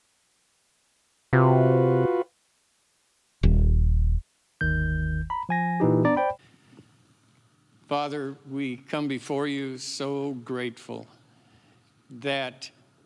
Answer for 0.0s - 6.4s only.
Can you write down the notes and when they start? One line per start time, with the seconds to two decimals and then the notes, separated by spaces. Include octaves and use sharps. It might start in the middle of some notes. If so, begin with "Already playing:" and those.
1.33 C3 F4 F#4 B4
3.43 D#1
4.61 G1 D#2 D#3 G6
5.30 A#5 B5
5.49 F3 G#5 A#6
5.80 A#2 E3 D#4 G4
6.04 B3 D4 D5 A#5
6.16 C5 D5 G5 B5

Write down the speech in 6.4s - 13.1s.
Father, we come before you so grateful that